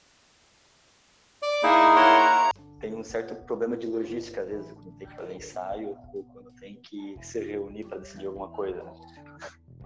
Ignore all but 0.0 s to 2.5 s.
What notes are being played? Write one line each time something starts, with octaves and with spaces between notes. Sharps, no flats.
D5
A#3 D#4 E4 G#4
E4 A#4 C#5 F#5 C6
A#5